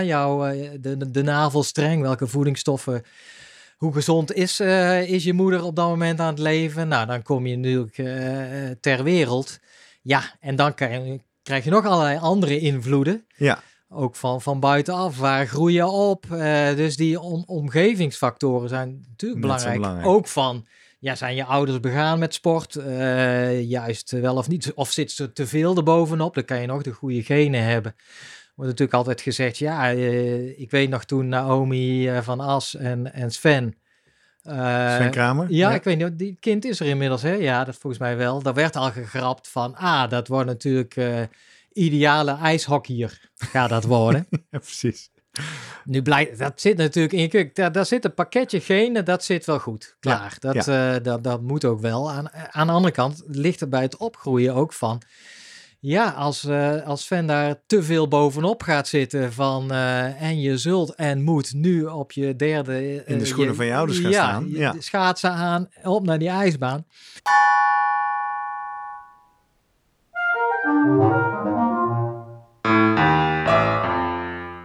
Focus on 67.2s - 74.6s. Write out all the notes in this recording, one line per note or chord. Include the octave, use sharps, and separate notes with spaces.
G#5 B5 C#6 F#6 A6
F5
A#4
G5
D4
C3
A2
A#4
G#3
G#2
A#3
F4
A#2
A2
D#2
A1 E5 D6
F2